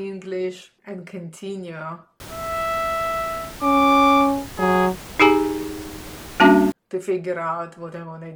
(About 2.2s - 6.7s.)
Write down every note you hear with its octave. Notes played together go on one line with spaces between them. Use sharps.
E5
C#4 D6
F#3 G#4
D#4 G4 G#4 G#5 A#5
G3 A#3 C#4 D4 F#4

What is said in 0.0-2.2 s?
english and continue